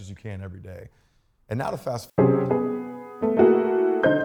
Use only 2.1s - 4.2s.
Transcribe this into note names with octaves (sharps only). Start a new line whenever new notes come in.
C3 F#3 C4 C#4 G#4
B3 G#4
A3 B3
A3 A#3 E4 F#4 G#4
D3 D#4 C5 G6